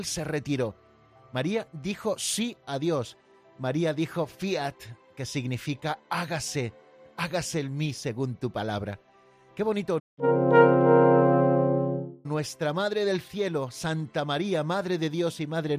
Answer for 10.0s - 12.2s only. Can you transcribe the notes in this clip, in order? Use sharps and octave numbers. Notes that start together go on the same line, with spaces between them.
C#3 F3 C4 A#4
A#4
A#4